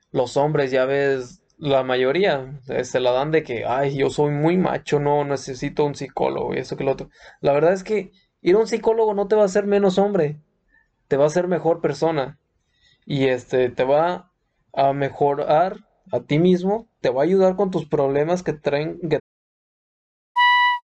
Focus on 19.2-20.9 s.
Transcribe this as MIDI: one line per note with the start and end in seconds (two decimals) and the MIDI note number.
20.36 20.75 83